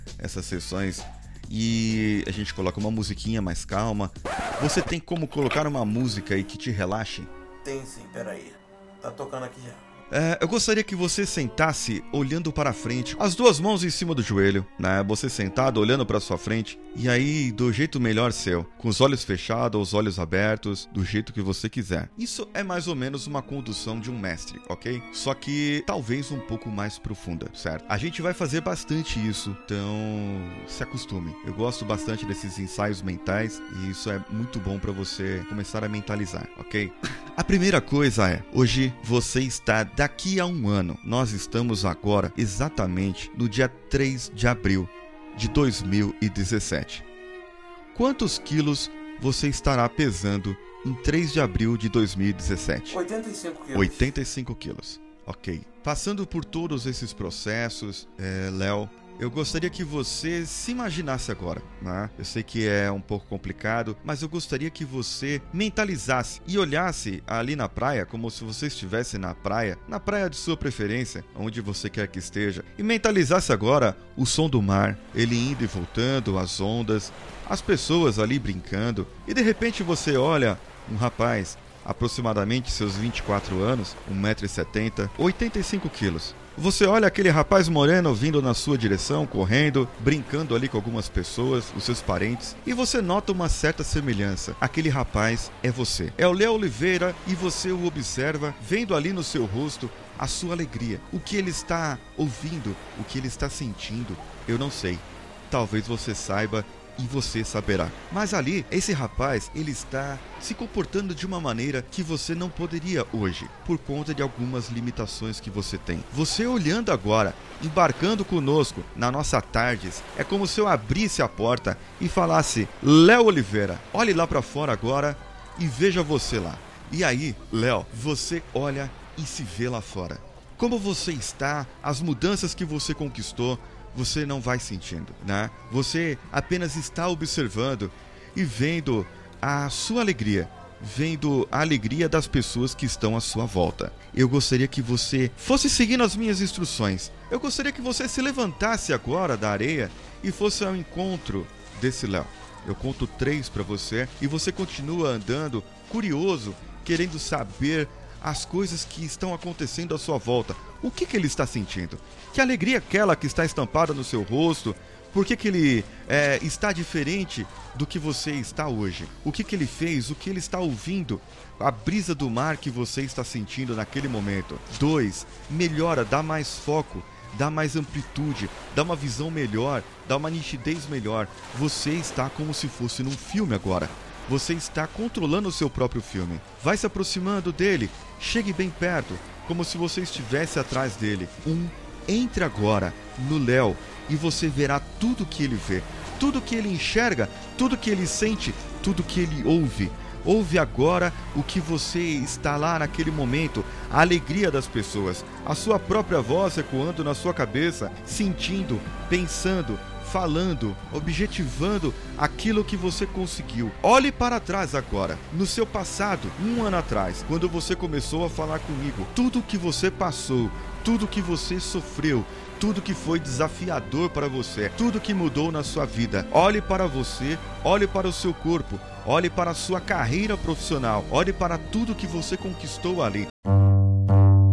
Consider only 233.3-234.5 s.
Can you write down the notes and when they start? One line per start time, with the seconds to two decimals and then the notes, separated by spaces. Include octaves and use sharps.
233.45 G2
234.08 G2